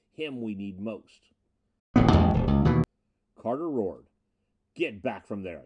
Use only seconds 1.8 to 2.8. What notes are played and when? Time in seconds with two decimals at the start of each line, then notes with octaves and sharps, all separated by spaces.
1.96 D1 A1 A2 B3
2.11 A1 E2 G#2 G#3
2.34 D#1
2.47 C#2
2.65 D#2 B2 E3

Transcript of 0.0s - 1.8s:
Him we need most."